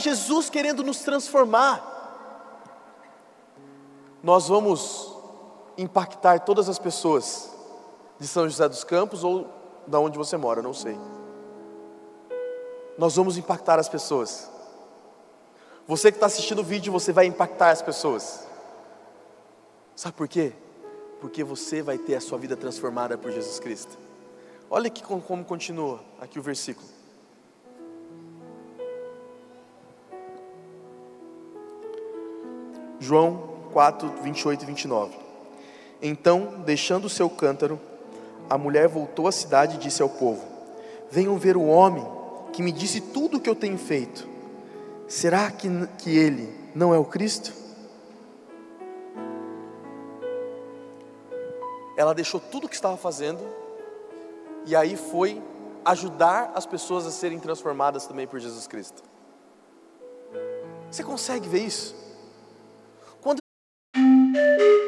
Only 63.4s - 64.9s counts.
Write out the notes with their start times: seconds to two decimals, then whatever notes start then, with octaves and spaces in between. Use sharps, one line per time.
63.95 C4
64.34 D5
64.58 G#4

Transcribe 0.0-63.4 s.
Jesus querendo nos transformar. Nós vamos impactar todas as pessoas de São José dos Campos ou da onde você mora, não sei. Nós vamos impactar as pessoas. Você que está assistindo o vídeo, você vai impactar as pessoas. Sabe por quê? Porque você vai ter a sua vida transformada por Jesus Cristo. Olha aqui como continua aqui o versículo. João 4, 28 e 29. Então, deixando o seu cântaro, a mulher voltou à cidade e disse ao povo: Venham ver o homem que me disse tudo o que eu tenho feito. Será que, que ele não é o Cristo? Ela deixou tudo o que estava fazendo e aí foi ajudar as pessoas a serem transformadas também por Jesus Cristo. Você consegue ver isso? Quando